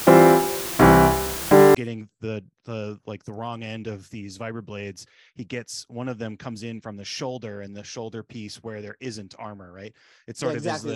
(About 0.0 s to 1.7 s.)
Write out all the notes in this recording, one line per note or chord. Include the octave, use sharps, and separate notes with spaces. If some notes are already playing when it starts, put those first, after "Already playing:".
E3 G3 C4 F4 C5
C2 C3 E3
D3 G3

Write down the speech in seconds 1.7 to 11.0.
getting the the like the wrong end of these vibroblades he gets one of them comes in from the shoulder and the shoulder piece where there isn't armor right it's Yeah, sort exactly. of